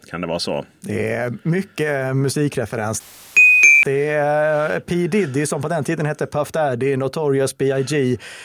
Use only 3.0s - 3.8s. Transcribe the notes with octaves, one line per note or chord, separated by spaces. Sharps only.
D#7
D7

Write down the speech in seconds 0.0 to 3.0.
Kan det vara så? Det är mycket musikreferens.